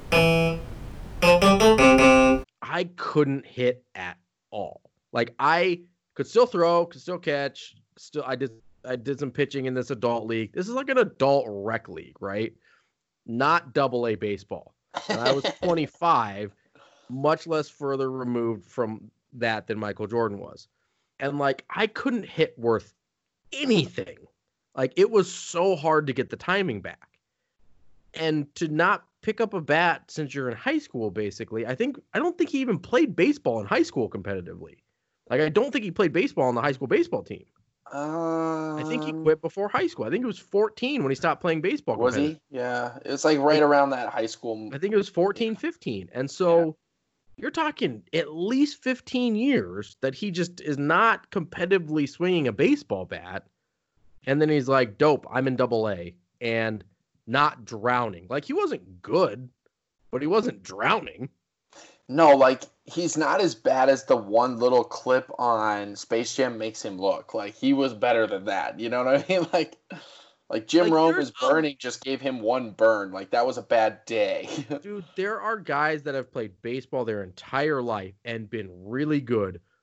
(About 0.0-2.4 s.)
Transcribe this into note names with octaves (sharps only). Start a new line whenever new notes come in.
E3
F3
G3
A3
C3
C3